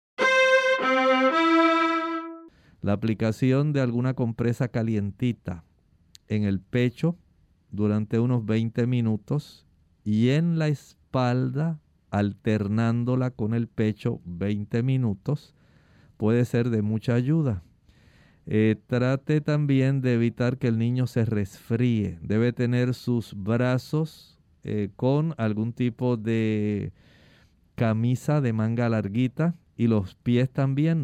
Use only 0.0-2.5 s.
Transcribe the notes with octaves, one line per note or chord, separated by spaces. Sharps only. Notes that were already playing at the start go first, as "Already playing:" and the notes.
C5
C4
E4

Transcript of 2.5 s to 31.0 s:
La aplicación de alguna compresa calientita en el pecho durante unos 20 minutos y en la espalda alternándola con el pecho 20 minutos puede ser de mucha ayuda. Eh, trate también de evitar que el niño se resfríe. Debe tener sus brazos eh, con algún tipo de camisa de manga larguita y los pies también.